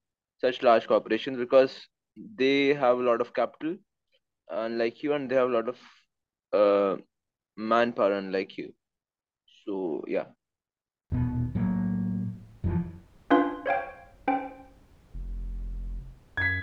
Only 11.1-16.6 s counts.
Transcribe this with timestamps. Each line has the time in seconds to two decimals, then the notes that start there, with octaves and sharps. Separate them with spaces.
11.12 D#1 B2 B3
11.55 A2 F#3 A#3
12.64 E1 F2 E3 F3
13.31 C#4 D4 F4 B4 F5 C6
13.66 C5 C#5 F5 G5
14.28 C#4 C5 G5
15.14 F1
16.37 F#2 G#6 B6